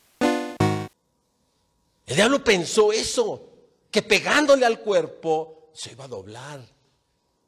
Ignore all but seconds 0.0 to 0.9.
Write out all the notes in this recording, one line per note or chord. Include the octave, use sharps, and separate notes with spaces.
B3 D4 F4
G#2 D#3 F#4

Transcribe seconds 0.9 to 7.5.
El diablo pensó eso, que pegándole al cuerpo se iba a doblar.